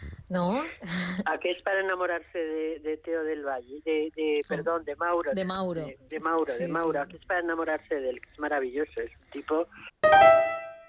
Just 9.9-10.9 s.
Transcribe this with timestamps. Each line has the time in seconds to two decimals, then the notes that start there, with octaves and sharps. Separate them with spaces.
10.04 D#5
10.12 G5
10.21 E5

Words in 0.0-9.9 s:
¿no? ¿A qué es para enamorarse de, Teo del Valle? De, perdón, de Mauro. De Mauro. De, Mauro, de Mauro. ¿A qué es para enamorarse de él? Es maravilloso, es un tipo,